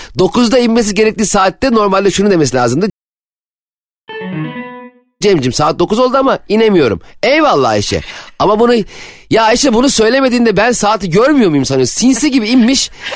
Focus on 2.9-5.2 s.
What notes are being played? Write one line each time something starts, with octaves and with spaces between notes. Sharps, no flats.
A4
F#3
D#3
B3
B3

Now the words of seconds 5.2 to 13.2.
Cemcim saat 9 oldu ama inemiyorum. Eyvallah Ayşe. Ama bunu ya Ayşe bunu söylemediğinde ben saati görmüyor muyum sanıyorsun? Sinsi gibi inmiş